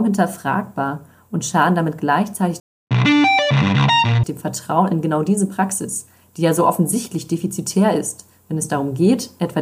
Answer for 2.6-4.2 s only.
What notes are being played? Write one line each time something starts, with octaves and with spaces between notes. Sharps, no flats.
B1
D4
G5
D5
C#2
G2
C#2
A#5
A#2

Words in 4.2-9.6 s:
dem Vertrauen in genau diese Praxis, die ja so offensichtlich defizitär ist, wenn es darum geht, etwa